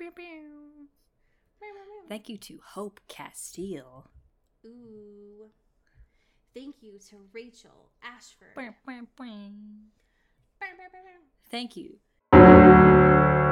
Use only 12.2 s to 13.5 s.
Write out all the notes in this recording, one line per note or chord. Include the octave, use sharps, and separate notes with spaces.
D2 D3 F#3